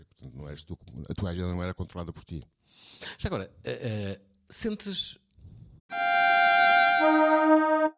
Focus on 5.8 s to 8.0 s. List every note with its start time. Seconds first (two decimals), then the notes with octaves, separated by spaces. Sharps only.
5.96 F5 G5
7.01 D#4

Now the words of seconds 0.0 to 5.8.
E, portanto, não eres tu, a tua agenda não era controlada por ti. Já agora, uh, uh, sentes